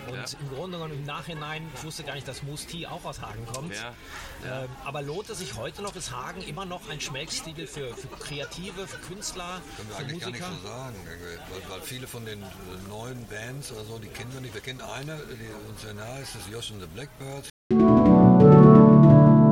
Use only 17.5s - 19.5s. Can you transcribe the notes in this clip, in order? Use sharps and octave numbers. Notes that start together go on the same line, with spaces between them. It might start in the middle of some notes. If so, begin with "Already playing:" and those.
A3 F#4
E4
B2 D4
B3
F#3 D4
B2
D3 A4
F#4
A3 E4
A3 D4
D3
E4
B2 D4
A3